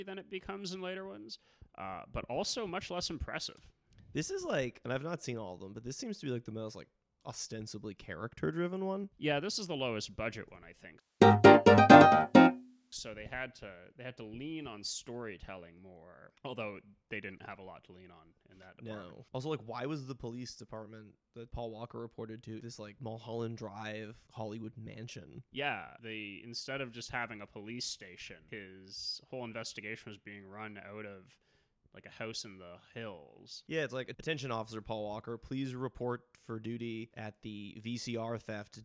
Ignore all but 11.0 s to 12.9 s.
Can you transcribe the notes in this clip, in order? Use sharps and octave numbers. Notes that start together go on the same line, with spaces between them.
G#2 G4 A#4
D#3 A#3 D4 F4 G4 A#4
G#2 A#4 D5
D#5 G5
D#3 A#3 D4 F4 D#5 G5
D#5 G5
D#2
F3 C4 D#4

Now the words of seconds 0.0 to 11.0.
than it becomes in later ones, uh, but also much less impressive. This is like, and I've not seen all of them, but this seems to be like the most like ostensibly character driven one. Yeah, this is the lowest budget one, I think.